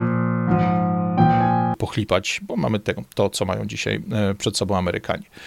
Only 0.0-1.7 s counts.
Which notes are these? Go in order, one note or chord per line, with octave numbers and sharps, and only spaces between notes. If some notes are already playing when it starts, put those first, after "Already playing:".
Already playing: A#2 F3
G#2 F3
A#2 F3 G5
G#5